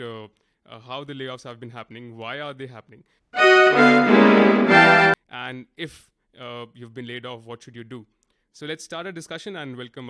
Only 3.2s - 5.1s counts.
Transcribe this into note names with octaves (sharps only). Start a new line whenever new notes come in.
F#4 D#5 F#5
D3 B3 F5
G3 G#3 A#3 B3 C#4 E4
E3 G3 F5 G5 A5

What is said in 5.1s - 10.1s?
and if uh, you've been laid off, what should you do? So let's start a discussion and welcome